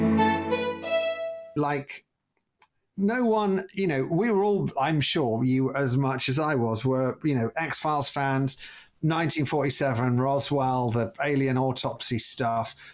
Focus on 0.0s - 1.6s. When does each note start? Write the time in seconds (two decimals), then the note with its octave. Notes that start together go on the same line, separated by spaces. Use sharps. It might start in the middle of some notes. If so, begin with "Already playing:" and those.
Already playing: F#2 E3 A3
0.18 A4
0.51 B4
0.84 E5